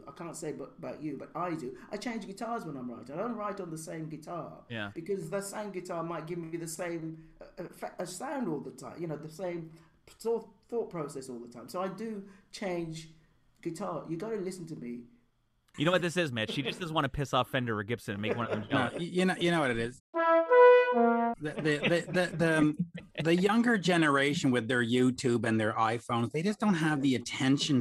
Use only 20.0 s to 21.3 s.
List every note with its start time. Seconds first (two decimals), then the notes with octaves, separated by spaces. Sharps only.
20.16 E4
20.49 B4
20.95 A#3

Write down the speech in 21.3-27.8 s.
The the the the, the, um, the younger generation with their YouTube and their iPhones, they just don't have the attention